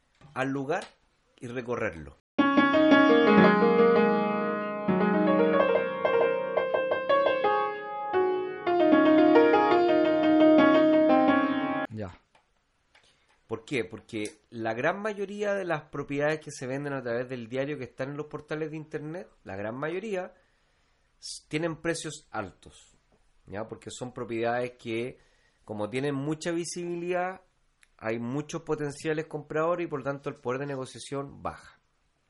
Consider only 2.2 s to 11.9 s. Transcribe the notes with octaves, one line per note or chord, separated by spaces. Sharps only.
C#4
C#4
D#4
C#4
A#3
G#3
F#3
G#3
A#3
A#3
G#3
F#3
G#3
D#4
C#5
A#4
C#5
C5
A#4
C5
C5
A#4
C5
C5
C5
C5
C#5
C5
G#4
F#4
F4
D#4
C#4
D#4
F4
A#4
G#4
F4
D#4
D#4
D#4
D#4
C#4
D#4
D#4
C4
C#4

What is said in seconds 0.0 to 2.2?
al lugar y recorrerlo.